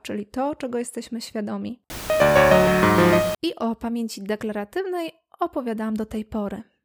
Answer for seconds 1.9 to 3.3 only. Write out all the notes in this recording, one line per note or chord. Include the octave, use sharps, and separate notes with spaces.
D#5
D2 D5
D2 C#5
F#3 D#5
F#3
G#2
F3
D#5